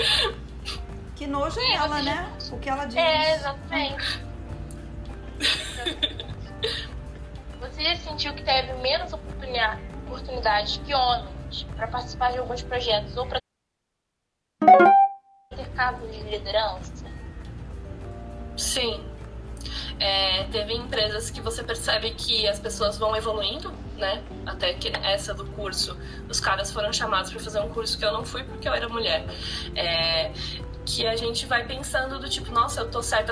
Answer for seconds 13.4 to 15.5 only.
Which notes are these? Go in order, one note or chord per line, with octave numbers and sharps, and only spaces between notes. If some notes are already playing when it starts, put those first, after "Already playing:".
D#4
F#5
C#5
F4
G5